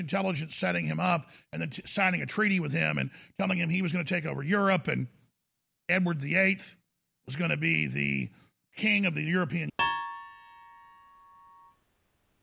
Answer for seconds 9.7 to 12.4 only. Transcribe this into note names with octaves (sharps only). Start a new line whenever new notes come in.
A#5 C#6 G#6 A6 E7 G7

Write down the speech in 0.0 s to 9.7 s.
intelligence setting him up and then t- signing a treaty with him and telling him he was going to take over Europe and Edward VIII was going to be the king of the European